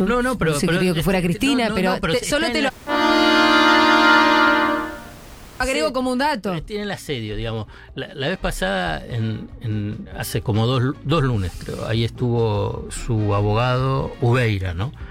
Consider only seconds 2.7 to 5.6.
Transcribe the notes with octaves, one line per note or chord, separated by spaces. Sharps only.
A#3 D4 D#4 F4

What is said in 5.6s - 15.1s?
agrego como un dato. Tiene el asedio, digamos. La, la vez pasada, en, en- hace como dos, dos lunes, creo, ahí estuvo su abogado Ubeira, ¿no?